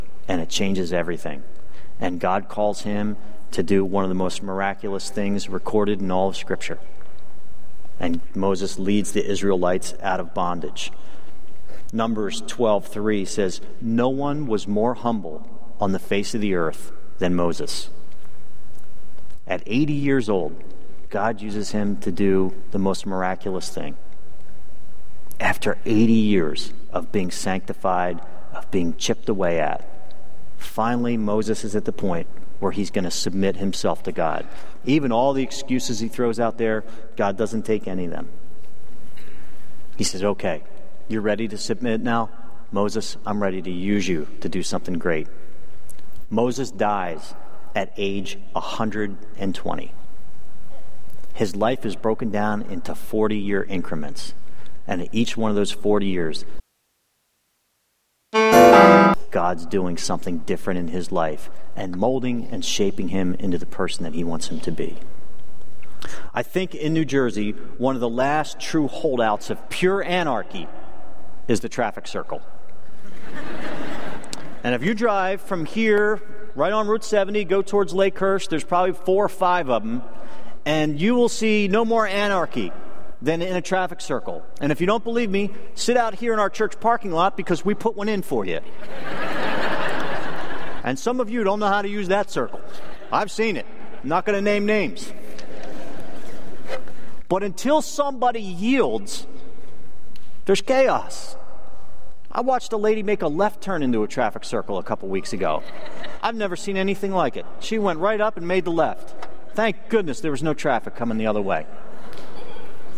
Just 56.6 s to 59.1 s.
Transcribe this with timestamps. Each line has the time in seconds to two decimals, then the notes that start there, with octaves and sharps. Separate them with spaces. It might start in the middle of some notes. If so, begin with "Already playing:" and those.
58.34 A3
58.52 E2 F4 D5
58.72 F3 G3 E4 G#4